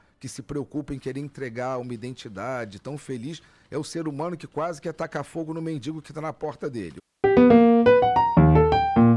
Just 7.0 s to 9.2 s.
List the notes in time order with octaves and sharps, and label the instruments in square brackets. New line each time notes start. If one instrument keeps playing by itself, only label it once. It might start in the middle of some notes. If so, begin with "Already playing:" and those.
[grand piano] G4
B3
A#3
B4
F#5
A#5
D#2
A4
G5
A#2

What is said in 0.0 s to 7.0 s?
que se preocupa em querer entregar uma identidade tão feliz, é o ser humano que quase quer tacar fogo no mendigo que está na porta dele.